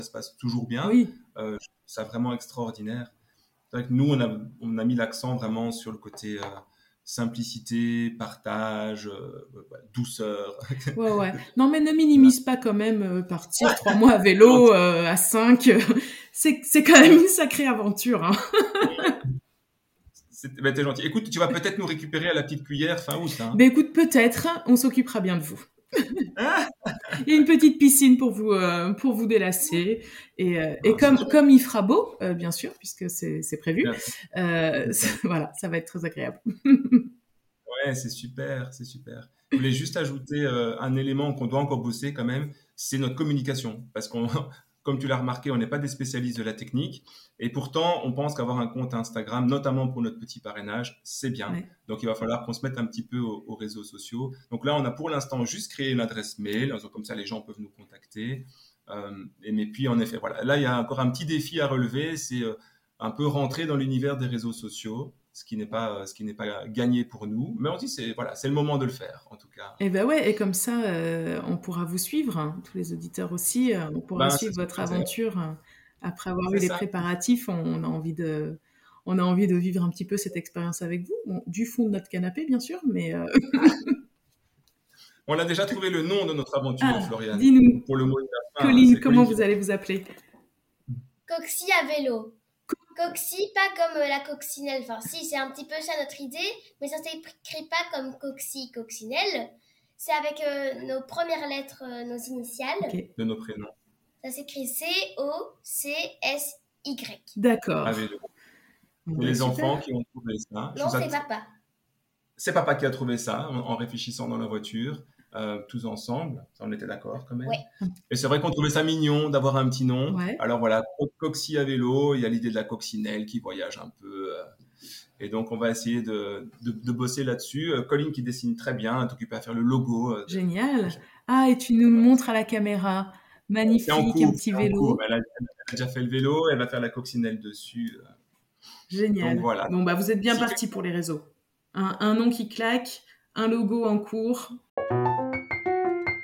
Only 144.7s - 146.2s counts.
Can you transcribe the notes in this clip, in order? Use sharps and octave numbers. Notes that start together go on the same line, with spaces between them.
C#5
B2
A5
C4
C#7
C7
F#4
F4
C7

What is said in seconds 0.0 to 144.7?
se passe toujours bien. Oui. c'est vraiment extraordinaire. C'est vrai que nous, on a, on a mis l'accent vraiment sur le côté simplicité, partage, douceur. Ouais, ouais. Non, mais ne minimise pas quand même partir trois mois à vélo à 5 c'est quand même une sacrée aventure. Hein. Ben, t'es gentil. Écoute, tu vas peut-être nous récupérer à la petite cuillère fin août. Hein. Ben, écoute, peut-être. On s'occupera bien de vous. il y a une petite piscine pour vous euh, pour vous délasser et, euh, et ah, comme comme il fera beau euh, bien sûr puisque c'est c'est prévu voilà ça va être très agréable ouais c'est super c'est super je voulais juste ajouter un élément qu'on doit encore bosser quand même c'est notre communication parce qu'on comme tu l'as remarqué, on n'est pas des spécialistes de la technique. Et pourtant, on pense qu'avoir un compte Instagram, notamment pour notre petit parrainage, c'est bien. Donc, il va falloir qu'on se mette un petit peu aux, réseaux sociaux. Donc là, on a pour l'instant juste créé une adresse mail. Comme ça, les gens peuvent nous contacter. Euh, et, mais puis, en effet, voilà. Là, il y a encore un petit défi à relever. C'est euh, un peu rentrer dans l'univers des réseaux sociaux ce qui n'est pas ce qui n'est pas gagné pour nous. Mais on dit c'est voilà c'est le moment de le faire en tout cas. Et eh ben ouais et comme ça euh, on pourra vous suivre hein, tous les auditeurs aussi euh, on pourra ben, suivre votre aventure euh, après avoir eu les préparatifs. On, a envie de on a envie de vivre un petit peu cette expérience avec vous du fond de notre canapé bien sûr mais on a déjà trouvé le nom de notre aventure ah, Florian dis-nous. Pour le mot de la fin, Colline comment vous allez vous appeler? Coxy à vélo Coxy, pas comme euh, la coccinelle. Enfin, si, c'est un petit peu ça notre idée, mais ça s'écrit pas comme Coxy, coccinelle. C'est avec euh, nos premières lettres, euh, nos initiales. De nos prénoms. Ça s'écrit C-O-C-S-Y. D'accord. les enfants qui ont trouvé ça. Non, c'est papa. C'est papa qui a trouvé ça en réfléchissant dans la voiture. Euh, tous ensemble. on était d'accord quand même. Et c'est vrai qu'on trouvait ça mignon d'avoir un petit nom. Alors voilà, Coxy à vélo, il y a l'idée de la coccinelle qui voyage un peu. Euh, et donc on va essayer de, de, bosser là-dessus. Euh, Colline qui dessine très bien, est occupée à faire le logo. Génial. Ah, et tu nous le montres à la caméra. Magnifique, un petit vélo. Elle a, déjà fait le vélo, elle va faire la coccinelle dessus. Génial. Donc, voilà. Bon, bah, vous êtes bien parti pour les réseaux. Un, un nom qui claque, un logo en cours,